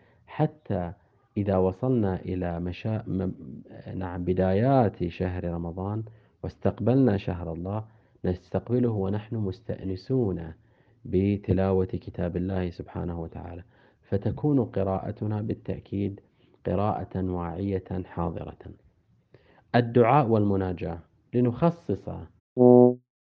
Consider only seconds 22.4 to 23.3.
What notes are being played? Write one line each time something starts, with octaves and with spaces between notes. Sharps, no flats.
B2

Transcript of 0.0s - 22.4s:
حتى إذا وصلنا إلى مشا... نعم بدايات شهر رمضان واستقبلنا شهر الله نستقبله ونحن مستأنسون بتلاوة كتاب الله سبحانه وتعالى. فتكون قراءتنا بالتأكيد قراءة واعية حاضرة. الدعاء والمناجاة. لنخصص